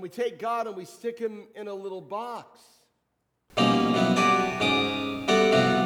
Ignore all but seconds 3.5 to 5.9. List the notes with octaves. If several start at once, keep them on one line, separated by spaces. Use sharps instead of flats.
B2 F3 G3 A#3 C#4 D#4
B2 F#3 B3 E4
F#4 G4 B4 D5 G#5 A5
G#2 C#4 D6 D#6
G3 A3 B3 F#4 D5 F#5
G2 C3 F3 B3 E4 F#4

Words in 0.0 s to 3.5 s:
we take God and we stick him in a little box.